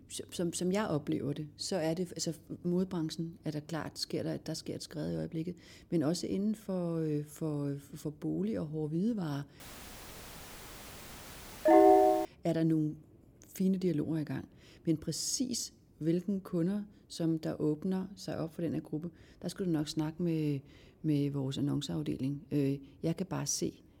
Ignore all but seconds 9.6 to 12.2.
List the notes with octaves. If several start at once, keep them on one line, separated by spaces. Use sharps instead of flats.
E4 G4 D#5 F#5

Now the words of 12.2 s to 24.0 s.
er der nogle fine dialoger i gang. Men præcis hvilken kunder, som der åbner sig op for den her gruppe, der skal du nok snakke med, med vores annonceafdeling. Øh, jeg kan bare se